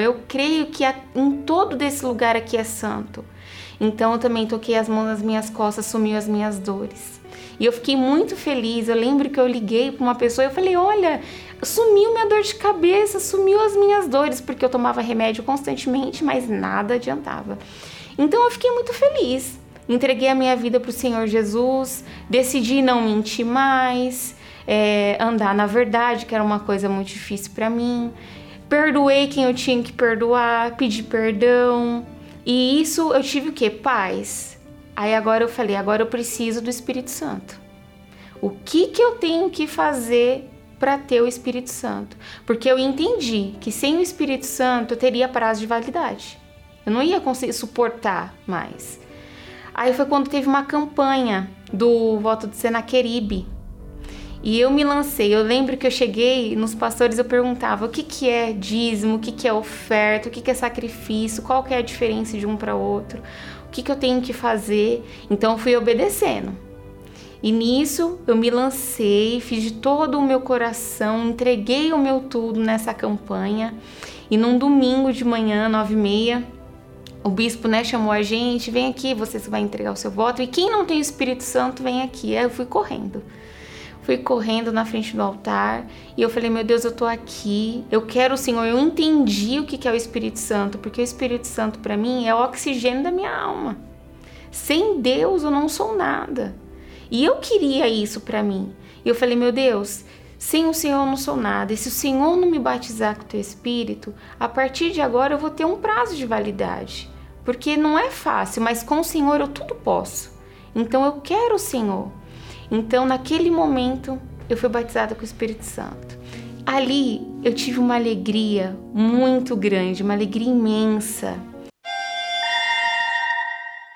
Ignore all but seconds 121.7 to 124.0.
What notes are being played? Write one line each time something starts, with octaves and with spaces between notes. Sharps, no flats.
F5 G5
A#5